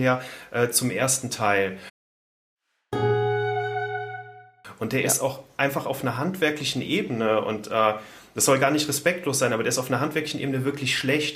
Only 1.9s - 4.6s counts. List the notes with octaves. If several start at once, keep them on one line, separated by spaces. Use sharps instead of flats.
A#2 G#4 F#5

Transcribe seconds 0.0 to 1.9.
her äh, zum ersten Teil.